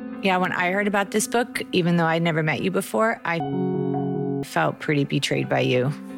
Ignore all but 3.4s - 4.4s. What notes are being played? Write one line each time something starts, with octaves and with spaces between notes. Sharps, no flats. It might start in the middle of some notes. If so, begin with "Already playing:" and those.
Already playing: C#3 F#5
F#3
C#3
F#3 F#5
C#3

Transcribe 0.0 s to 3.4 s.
Yeah, when I heard about this book, even though I'd never met you before, I